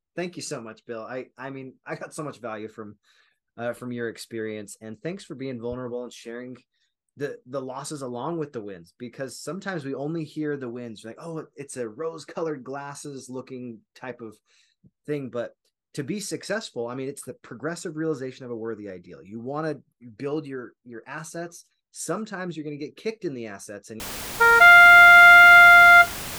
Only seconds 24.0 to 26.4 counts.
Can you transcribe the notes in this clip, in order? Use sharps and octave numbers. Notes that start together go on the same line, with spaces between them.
A#4
F5